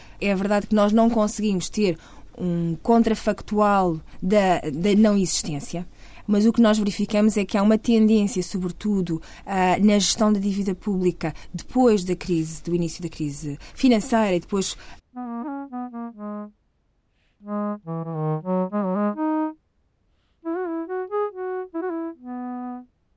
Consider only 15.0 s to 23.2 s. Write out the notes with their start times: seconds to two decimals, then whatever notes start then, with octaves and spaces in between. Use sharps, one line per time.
15.16 B3
15.27 A#3
15.43 D#4
15.48 C#4
15.70 B3
15.92 A#3
16.13 G#3
17.43 G#3
17.86 E3
18.04 E3
18.15 D#3
18.44 F#3
18.73 G#3
18.85 F#3
18.96 G#3
19.16 D#4
20.45 E4
20.56 F#4
20.67 E4
20.88 F#4
21.10 G#4
21.32 F#4
21.74 E4
21.82 F#4
21.90 E4
22.18 B3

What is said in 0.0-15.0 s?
É verdade que nós não conseguimos ter um contrafactual da, da não existência mas o que nós verificamos é que há uma tendência, sobretudo uh, na gestão da dívida pública, depois da crise, do início da crise financeira e depois uh,